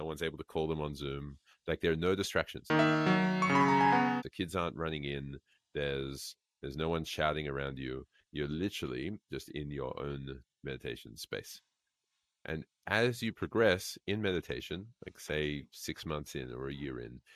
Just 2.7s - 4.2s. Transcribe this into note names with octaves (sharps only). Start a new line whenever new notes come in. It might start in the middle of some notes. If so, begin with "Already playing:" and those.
Already playing: D#3 A#3
E5
F#3
C#6
C#3
B5
A#5
G#5
B3 F#5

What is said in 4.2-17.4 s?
The kids aren't running in. There's there's no one shouting around you. You're literally just in your own meditation space. And as you progress in meditation, like say six months in or a year in,